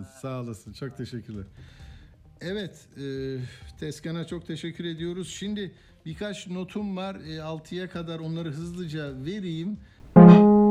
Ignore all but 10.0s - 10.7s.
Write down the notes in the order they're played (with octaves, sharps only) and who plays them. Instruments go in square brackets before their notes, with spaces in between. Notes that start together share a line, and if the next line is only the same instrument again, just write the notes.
[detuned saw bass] F3 [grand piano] G#3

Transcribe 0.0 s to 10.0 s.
Sağ olasın. Çok teşekkürler. Evet, e, Teskan'a çok teşekkür ediyoruz. Şimdi birkaç notum var. E, 6'ya kadar onları hızlıca vereyim.